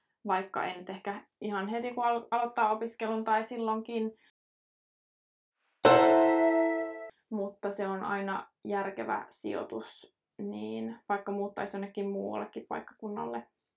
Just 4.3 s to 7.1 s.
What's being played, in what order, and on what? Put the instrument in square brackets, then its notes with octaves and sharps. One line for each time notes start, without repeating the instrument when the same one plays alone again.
[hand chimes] E4 A5 A#5 [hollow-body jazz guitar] A4 F#5 [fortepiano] C5 [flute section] E5